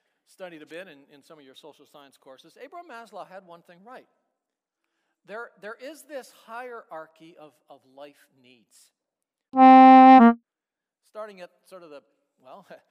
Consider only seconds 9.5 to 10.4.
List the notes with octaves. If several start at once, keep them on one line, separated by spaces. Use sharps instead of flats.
C4
A#3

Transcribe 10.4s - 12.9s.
starting at sort of the, well,